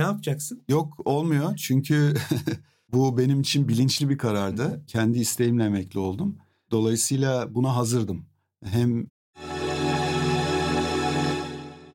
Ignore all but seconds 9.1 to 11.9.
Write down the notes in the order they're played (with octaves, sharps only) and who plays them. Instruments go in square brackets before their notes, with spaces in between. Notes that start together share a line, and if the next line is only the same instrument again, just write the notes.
[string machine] E2 D3 F#4 G#5 E6 A6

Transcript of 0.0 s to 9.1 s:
yapacaksın? Yok olmuyor çünkü bu benim için bilinçli bir karardı. Kendi isteğimle emekli oldum. Dolayısıyla buna hazırdım. Hem